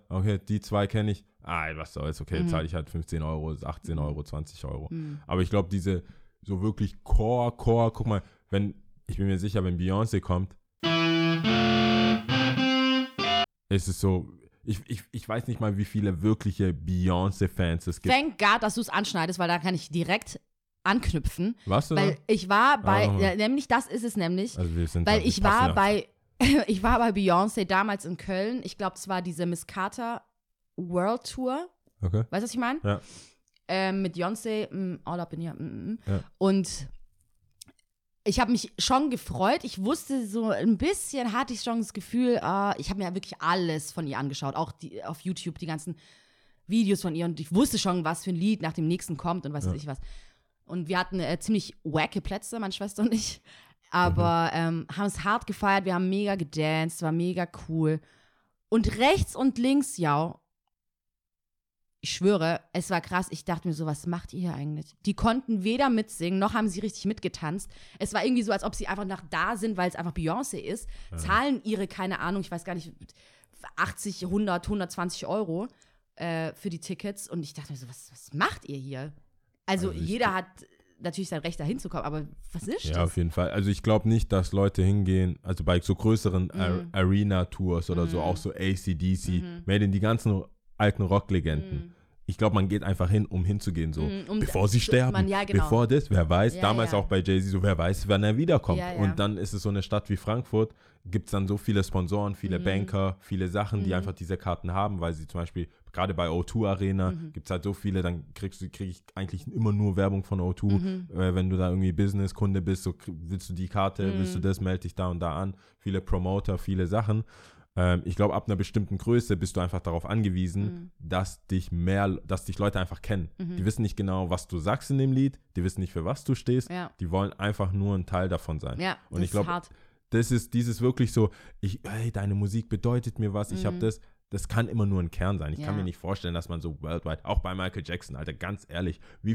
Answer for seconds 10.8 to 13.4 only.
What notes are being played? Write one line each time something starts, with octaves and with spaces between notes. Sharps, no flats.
E3 E4
A3 F4
B2 C4
C4
G4 F5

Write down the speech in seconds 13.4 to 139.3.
ist es so, ich, ich, ich weiß nicht mal, wie viele wirkliche Beyoncé-Fans es gibt. Thank God, dass du es anschneidest, weil da kann ich direkt anknüpfen. Was du? Weil ich war bei, Ah. ja, nämlich das ist es nämlich. Also wir sind Weil ich war ja. bei, ich war bei Beyoncé damals in Köln. Ich glaube, es war diese Miss Carter World Tour. Okay. Weißt du, was ich meine? Ja. Ähm, mit Beyoncé, mm, All Up in Here. Mm, mm. Ja. Und ich habe mich schon gefreut. Ich wusste so ein bisschen, hatte ich schon das Gefühl, ah, ich habe mir ja wirklich alles von ihr angeschaut. Auch die, auf YouTube, die ganzen Videos von ihr. Und ich wusste schon, was für ein Lied nach dem nächsten kommt und was weiß ich was. Und wir hatten äh, ziemlich wacke Plätze, meine Schwester und ich. Aber ähm, haben es hart gefeiert, wir haben mega gedanced, war mega cool. Und rechts und links, ja, ich schwöre, es war krass. Ich dachte mir so, was macht ihr hier eigentlich? Die konnten weder mitsingen, noch haben sie richtig mitgetanzt. Es war irgendwie so, als ob sie einfach nach da sind, weil es einfach Beyoncé ist. Zahlen ihre, keine Ahnung, ich weiß gar nicht, 80, 100, 120 Euro äh, für die Tickets. Und ich dachte mir so, was, was macht ihr hier? Also, Also jeder hat natürlich sein Recht, da hinzukommen, aber was ist Ja, das? auf jeden Fall. Also ich glaube nicht, dass Leute hingehen, also bei so größeren Mhm. Ar- Arena-Tours oder so, auch so ACDC, Mhm. mehr denn die ganzen alten Rocklegenden. Ich glaube, man geht einfach hin, um hinzugehen, so. Mhm, um- bevor sie sterben, man- ja, genau. bevor das, wer weiß, Ja, damals ja. auch bei Jay-Z, so, wer weiß, wann er wiederkommt. Und dann ist es so eine Stadt wie Frankfurt, gibt's dann so viele Sponsoren, viele Mhm. Banker, viele Sachen, die einfach diese Karten haben, weil sie zum Beispiel, gerade bei O2 Arena, Mhm. gibt's halt so viele, dann kriegst du, krieg ich eigentlich immer nur Werbung von O2, Mhm. äh, wenn du da irgendwie Business-Kunde bist, so willst du die Karte, Mhm. willst du das, melde dich da und da an, viele Promoter, viele Sachen. Ähm, ich glaube, ab einer bestimmten Größe bist du einfach darauf angewiesen, Mhm. dass dich mehr, dass dich Leute einfach kennen. Die wissen nicht genau, was du sagst in dem Lied, die wissen nicht, für was du stehst, Ja. die wollen einfach nur ein Teil davon sein. Ja, und das ich glaube, das ist dieses wirklich so, ich, hey, deine Musik bedeutet mir was, ich habe das, das kann immer nur ein Kern sein. Ich kann Mhm. Ja. mir nicht vorstellen, dass man so worldwide, auch bei Michael Jackson, Alter, ganz ehrlich, wie